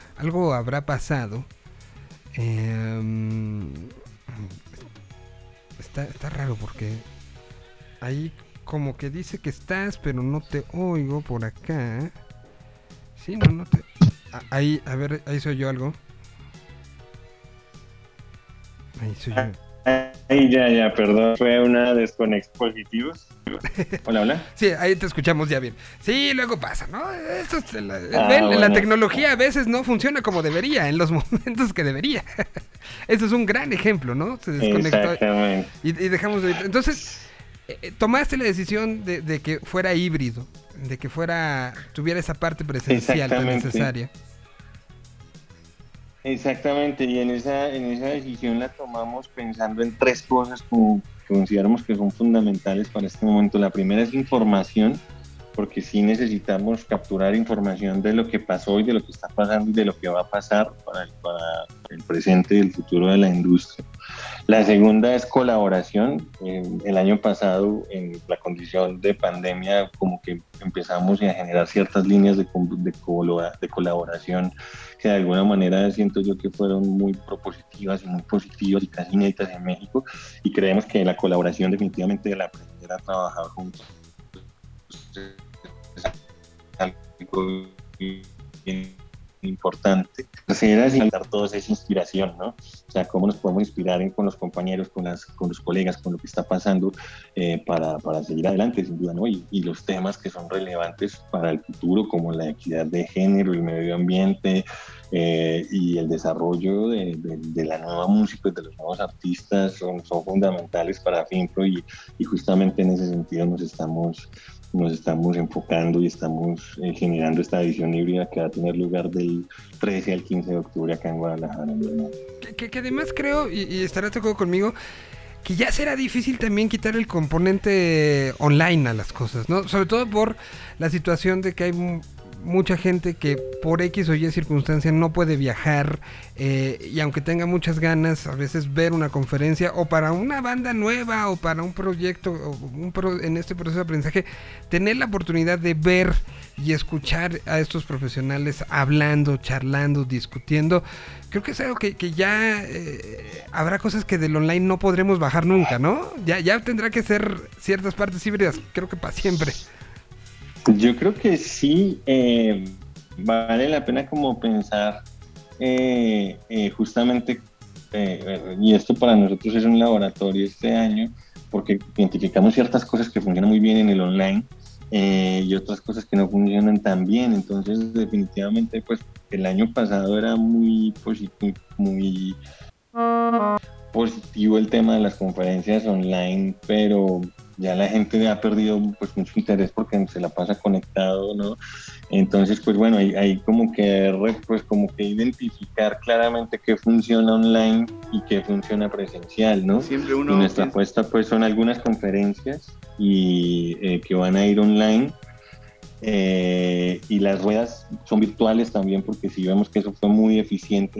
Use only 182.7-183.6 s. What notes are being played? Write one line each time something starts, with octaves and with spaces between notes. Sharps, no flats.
A#3
A#3
G#3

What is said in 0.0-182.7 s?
algo habrá pasado. Em, está, está raro porque ahí como que dice que estás, pero no te oigo por acá. Sí, no, no te... Ahí, a ver, ahí soy yo algo. Ahí soy yo. Ay, ya, ya, perdón. Fue una desconexión positivos. Hola, hola. Sí, ahí te escuchamos ya bien. Sí, luego pasa, ¿no? Esto es la, Ah, ven, la tecnología a veces no funciona como debería, en los momentos que debería. Eso es un gran ejemplo, ¿no? Se desconectó Exactamente. y, y dejamos de... Entonces, eh, eh, tomaste la decisión de, de que fuera híbrido, de que fuera tuviera esa parte presencial tan necesaria. Exactamente, y en esa, en esa decisión la tomamos pensando en tres cosas como que consideramos que son fundamentales para este momento. La primera es información, porque sí necesitamos capturar información de lo que pasó y de lo que está pasando y de lo que va a pasar para el, presente y el futuro de la industria. La segunda es colaboración. Eh, el año pasado, en la condición de pandemia, como que empezamos a generar ciertas líneas de, de, colaboración que de alguna manera siento yo que fueron muy propositivas y muy positivas y casi inéditas en México y creemos que la colaboración definitivamente de la aprender a trabajar juntos algo bien importante. Tercera es dar todos esa inspiración, ¿no? O sea, cómo nos podemos inspirar con los compañeros, con, las, con los colegas, con lo que está pasando eh, para, para seguir adelante, sin duda, ¿no? Y, los temas que son relevantes para el futuro, como la equidad de género, el medio ambiente eh, y el desarrollo de, la nueva música y de los nuevos artistas, son, son fundamentales para FIMPRO y justamente en ese sentido nos estamos nos estamos enfocando y estamos eh, generando esta edición híbrida que va a tener lugar del 13 al 15 de octubre acá en Guadalajara. Que, además creo, y, y estarás de acuerdo conmigo, que ya será difícil también quitar el componente online a las cosas, ¿no? Sobre todo por la situación de que hay mucha gente que por X o Y circunstancia no puede viajar eh, y aunque tenga muchas ganas a veces ver una conferencia o para una banda nueva o para un proyecto o un pro- en este proceso de aprendizaje tener la oportunidad de ver y escuchar a estos profesionales hablando, charlando, discutiendo creo que es algo que, que ya eh, habrá cosas que del online no podremos bajar nunca, ¿no? Ya, ya tendrá que ser ciertas partes híbridas, creo que para siempre. Yo creo que sí eh, vale la pena como pensar eh, eh, justamente, eh, y esto para nosotros es un laboratorio este año, porque identificamos ciertas cosas que funcionan muy bien en el online eh, y otras cosas que no funcionan tan bien. Entonces, definitivamente, pues el año pasado era muy positivo, muy